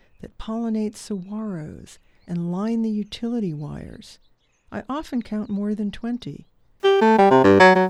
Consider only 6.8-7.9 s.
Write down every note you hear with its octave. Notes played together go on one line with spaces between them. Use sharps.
G4
A3
G3
C3
G2
F#3
F#3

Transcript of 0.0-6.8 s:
that pollinate saguaros and line the utility wires. I often count more than 20,